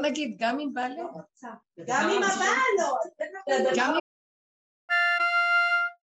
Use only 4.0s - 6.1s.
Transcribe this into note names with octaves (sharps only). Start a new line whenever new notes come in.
F5 A6
F5 F6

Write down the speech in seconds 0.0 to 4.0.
נגיד, גם עם בעלי, לא. גם עם הבעל לא. גם לא